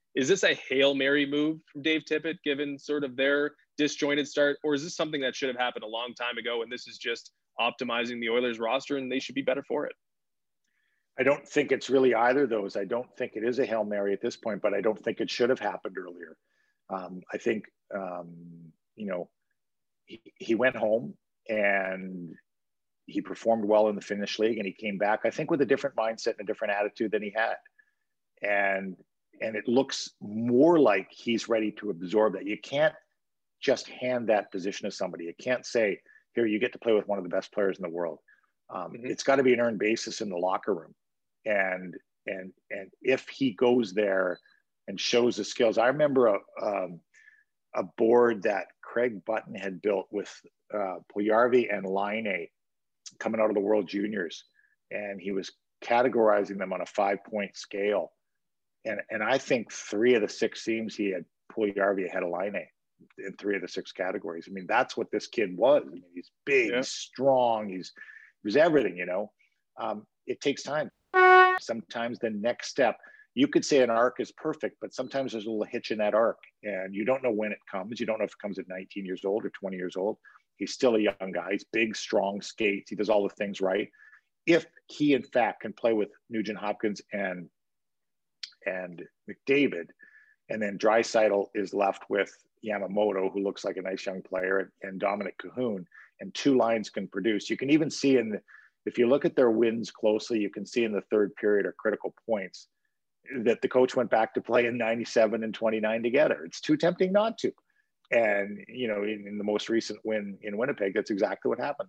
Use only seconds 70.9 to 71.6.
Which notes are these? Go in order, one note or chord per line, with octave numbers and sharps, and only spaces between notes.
F#4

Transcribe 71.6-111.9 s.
Sometimes the next step, you could say an arc is perfect, but sometimes there's a little hitch in that arc, and you don't know when it comes. You don't know if it comes at 19 years old or 20 years old. He's still a young guy. He's big, strong, skates. He does all the things right. If he, in fact, can play with Nugent Hopkins and and McDavid, and then Draisaitl is left with Yamamoto, who looks like a nice young player, and Dominik Kahun, and two lines can produce. You can even see in the, if you look at their wins closely, you can see in the third period are critical points that the coach went back to play in 97 and 29 together. It's too tempting not to. And you know, in, in, the most recent win in Winnipeg, that's exactly what happened.